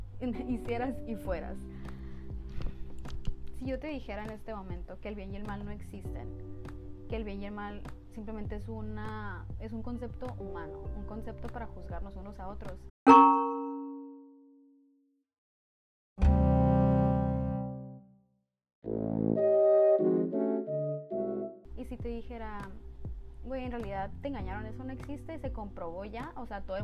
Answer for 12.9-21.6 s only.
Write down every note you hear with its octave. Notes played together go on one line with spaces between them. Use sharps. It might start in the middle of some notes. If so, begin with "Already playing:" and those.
C#4 A#4 A#5 C#6
D2 C3 E3 G3
A1
G4 C#5 D#5
D#3 F3 G#3 C4 D#4 F#4
A3 C#4 D4 F#4 G4 C#5
D3 D#5
C2 G#3 F#4 E5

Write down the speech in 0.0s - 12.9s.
hicieras y fueras. Si yo te dijera en este momento que el bien y el mal no existen, que el bien y el mal simplemente es, una, es un concepto humano, un concepto para juzgarnos unos a otros.